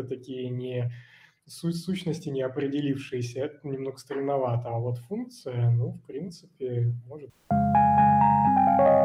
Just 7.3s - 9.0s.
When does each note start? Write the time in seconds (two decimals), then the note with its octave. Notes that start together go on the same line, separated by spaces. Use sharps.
7.51 F2 C#3 G#3 F5
7.75 G#5
7.98 F2 C#3 G#3 G#5
8.21 A#5
8.45 G2 G3 C4 G#5
8.57 G5
8.67 F5
8.79 C#5
8.86 D#5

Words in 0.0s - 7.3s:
такие не суть сущности не определившиеся, это немного странновато. А вот функция, ну, в принципе, может